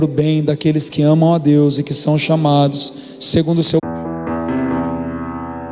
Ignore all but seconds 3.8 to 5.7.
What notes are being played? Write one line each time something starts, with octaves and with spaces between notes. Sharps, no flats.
E2
E3
E2
C3
E2